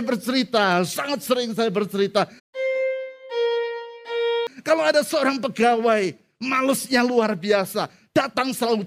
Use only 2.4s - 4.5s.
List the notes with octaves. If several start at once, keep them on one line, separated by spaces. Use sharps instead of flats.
C5
A#4
A#4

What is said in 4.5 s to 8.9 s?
Kalau ada seorang pegawai, malesnya luar biasa. Datang selalu